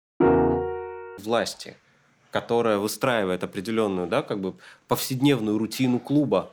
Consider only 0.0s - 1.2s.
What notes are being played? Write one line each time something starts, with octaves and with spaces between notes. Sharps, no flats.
E2 C#3 E3 F#4 A#4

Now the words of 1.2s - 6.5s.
власти– которая выстраивает определенную, да, как бы повседневную рутину клуба,